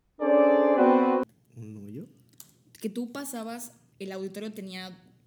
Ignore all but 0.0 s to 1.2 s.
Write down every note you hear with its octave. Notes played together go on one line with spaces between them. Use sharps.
C#4 D4 G#4 A4 C5 D5
B3 C4 F#4 B4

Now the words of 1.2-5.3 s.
¿Un hoyo? Que tú pasabas, el auditorio tenía